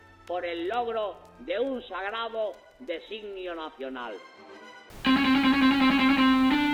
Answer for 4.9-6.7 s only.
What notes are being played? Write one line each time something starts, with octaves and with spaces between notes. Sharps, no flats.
C4
C#4
C4
C#4
C4
C#4
C4
C#4
C4
C#4
C4
C#4
C4
D4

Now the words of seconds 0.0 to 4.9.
por el logro de un sagrado designio nacional.